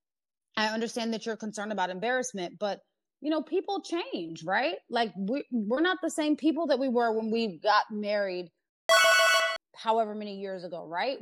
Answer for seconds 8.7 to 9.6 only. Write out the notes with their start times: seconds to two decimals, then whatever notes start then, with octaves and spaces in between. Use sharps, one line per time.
8.89 E5 C#6 F#6